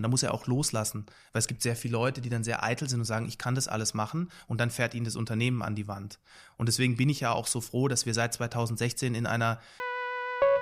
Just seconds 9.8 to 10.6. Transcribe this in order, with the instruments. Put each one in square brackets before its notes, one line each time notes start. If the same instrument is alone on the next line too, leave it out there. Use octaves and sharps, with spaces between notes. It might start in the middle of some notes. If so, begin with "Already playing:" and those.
Already playing: [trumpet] B4
[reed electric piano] C#5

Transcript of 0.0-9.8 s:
und da muss er auch loslassen, weil es gibt sehr viele Leute, die dann sehr eitel sind und sagen, ich kann das alles machen und dann fährt ihnen das Unternehmen an die Wand. Und deswegen bin ich ja auch so froh, dass wir seit 2016 in einer